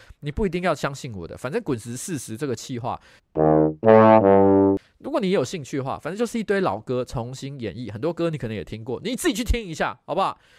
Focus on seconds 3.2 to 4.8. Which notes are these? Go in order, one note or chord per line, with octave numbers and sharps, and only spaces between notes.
D#2
A2
G2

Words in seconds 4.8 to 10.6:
如果你有兴趣的话，反正就是一堆老歌重新演绎，很多歌你可能也听过，你自己去听一下好不好？